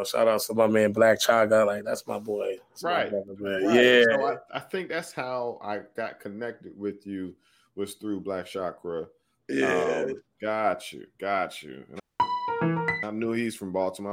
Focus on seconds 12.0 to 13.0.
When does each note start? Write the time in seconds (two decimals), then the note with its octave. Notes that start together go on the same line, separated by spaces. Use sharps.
12.20 B5
12.48 A#4
12.61 E3
12.76 A#4
12.88 B6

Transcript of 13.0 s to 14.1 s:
I knew he's from Baltimore.